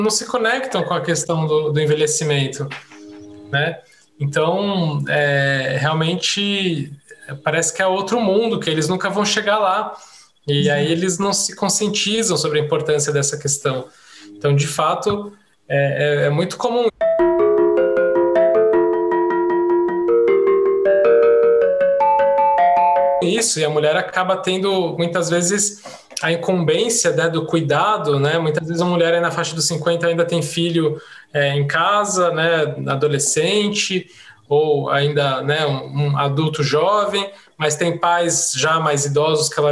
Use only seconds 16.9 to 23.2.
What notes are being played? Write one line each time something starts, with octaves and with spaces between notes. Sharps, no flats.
E5
F4
G#4
F4
C5
C5
F4
E5
A4
F4
F4
F4
F4
F4
F4
F4
A#4
G4
G4
G4
D5
A#4
A#4
A#4
C#5
C#5
A5
C#5
A5
F5
A5
C#5